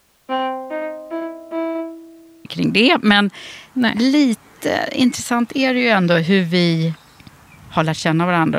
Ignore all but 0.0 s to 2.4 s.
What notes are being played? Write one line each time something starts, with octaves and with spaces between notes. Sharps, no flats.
C4
D#4
E4
E4